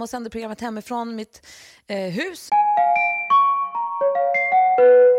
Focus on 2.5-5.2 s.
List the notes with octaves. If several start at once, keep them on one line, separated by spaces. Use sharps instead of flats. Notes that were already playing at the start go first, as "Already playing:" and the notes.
G#5
F5
D7
C#6
A#5
C#5
F5
C7
F#5
B4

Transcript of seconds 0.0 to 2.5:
och sänder programmet hemifrån mitt eh, hus.